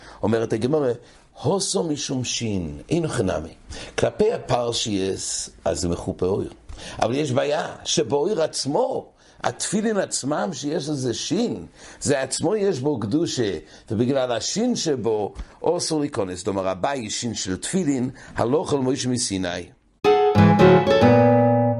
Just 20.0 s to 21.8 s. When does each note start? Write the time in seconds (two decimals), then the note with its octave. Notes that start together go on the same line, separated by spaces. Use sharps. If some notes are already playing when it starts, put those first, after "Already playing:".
20.04 G#4 A4 F#5
20.35 G#2 E3
20.59 C#3 F3 A3 E4 F#4
20.87 A4 C#5
21.01 A#2 B3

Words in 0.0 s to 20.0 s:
אומרת הגמרא, הוסו משום שין, אינו חינמי. כלפי הפרשייס, אז זה מחופה אויר. אבל יש בעיה, שבאויר עצמו, התפילין עצמם שיש לזה שין, זה עצמו יש בו קדושה, ובגלל השין שבו אוסור להיכנס. כלומר, הבאי שין של תפילין, הלוך על מוישה מסיני.